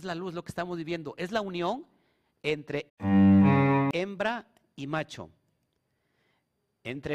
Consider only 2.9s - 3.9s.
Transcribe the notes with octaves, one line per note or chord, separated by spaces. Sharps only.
G2
C#3